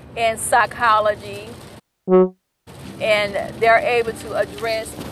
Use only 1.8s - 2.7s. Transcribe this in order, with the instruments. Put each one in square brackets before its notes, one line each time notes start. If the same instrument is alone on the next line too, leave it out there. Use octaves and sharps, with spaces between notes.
[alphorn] F#3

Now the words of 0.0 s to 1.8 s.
in psychology